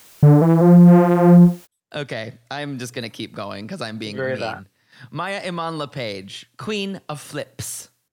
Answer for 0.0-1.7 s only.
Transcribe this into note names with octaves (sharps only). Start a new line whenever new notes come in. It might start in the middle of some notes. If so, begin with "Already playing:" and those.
D3
E3
F3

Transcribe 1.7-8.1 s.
Okay, I'm just gonna keep going because I'm being Very mean. that. Mhi'ya Iman Le'Paige, queen of flips.